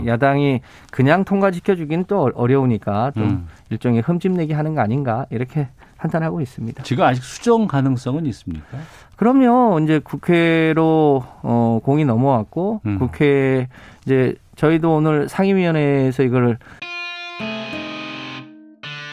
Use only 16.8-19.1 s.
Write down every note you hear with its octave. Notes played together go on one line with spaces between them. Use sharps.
F4
C3 A3 G#4
D#4
D3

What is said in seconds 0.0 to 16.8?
야당이 그냥 통과시켜주기는 또 어려우니까 좀 음. 일종의 흠집내기 하는 거 아닌가 이렇게 판단하고 있습니다. 지금 아직 수정 가능성은 있습니까? 그럼요. 이제 국회로 어 공이 넘어왔고 음. 국회 이제 저희도 오늘 상임위원회에서 이걸